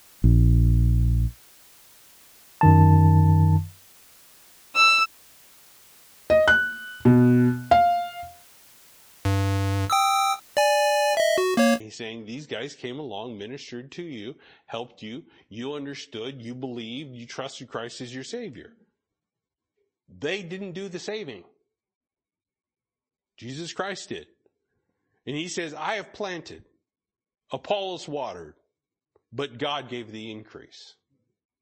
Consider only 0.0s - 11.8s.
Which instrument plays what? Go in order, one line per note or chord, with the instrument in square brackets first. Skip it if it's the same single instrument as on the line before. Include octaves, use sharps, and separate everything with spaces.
[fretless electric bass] A#1
[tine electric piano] F#2 D#3 A5
[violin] E6
[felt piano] D#5
F#6
B2
F5
[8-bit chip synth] G2
G5 D#6 E6
D5 G#5
D#5 E5
F#4
A#3 C#5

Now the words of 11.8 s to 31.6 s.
He's saying these guys came along, ministered to you, helped you, you understood, you believed, you trusted Christ as your Savior. They didn't do the saving. Jesus Christ did. And he says, I have planted, Apollos watered, but God gave the increase.